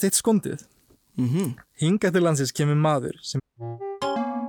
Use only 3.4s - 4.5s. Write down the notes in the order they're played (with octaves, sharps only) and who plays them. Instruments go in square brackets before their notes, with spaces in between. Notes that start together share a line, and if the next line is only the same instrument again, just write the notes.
[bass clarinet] A#2
G4
[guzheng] C#4 [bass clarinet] G4 [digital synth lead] C6
[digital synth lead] A#3 [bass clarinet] B3